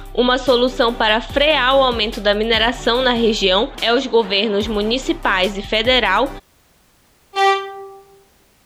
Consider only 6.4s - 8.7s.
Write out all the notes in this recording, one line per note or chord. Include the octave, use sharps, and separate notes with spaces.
G4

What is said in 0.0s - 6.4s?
uma solução para frear o aumento da mineração na região é os governos municipais e federal